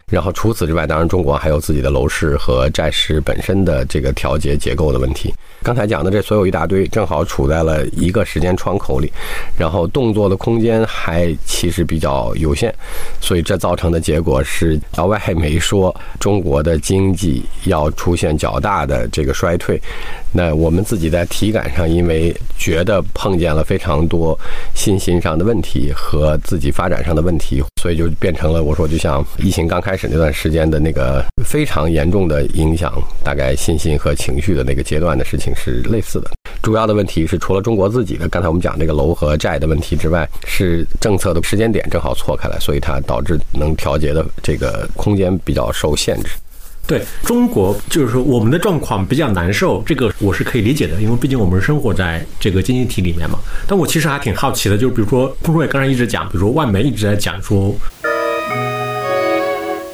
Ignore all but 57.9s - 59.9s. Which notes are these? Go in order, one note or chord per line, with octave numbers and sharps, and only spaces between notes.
E4 A#4 D5 D#5 D#6
B2 G#4 F#5
E4 F#4 C#5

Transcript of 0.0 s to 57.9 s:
然后，除此之外，当然中国还有自己的楼市和债市本身的这个调节结构的问题。刚才讲的这所有一大堆，正好处在了一个时间窗口里，然后动作的空间还其实比较有限，所以这造成的结果是，老外还没说中国的经济要出现较大的这个衰退。那我们自己在体感上，因为觉得碰见了非常多信心上的问题和自己发展上的问题，所以就变成了我说就像疫情刚开始那段时间的那个非常严重的影响，大概信心和情绪的那个阶段的事情。是类似的，主要的问题是除了中国自己的，刚才我们讲这个楼和债的问题之外，是政策的时间点正好错开来，所以它导致能调节的这个空间比较受限制。对中国，就是说我们的状况比较难受，这个我是可以理解的，因为毕竟我们生活在这个经济体里面嘛。但我其实还挺好奇的，就是比如说，彭伟刚才一直讲，比如说外媒一直在讲说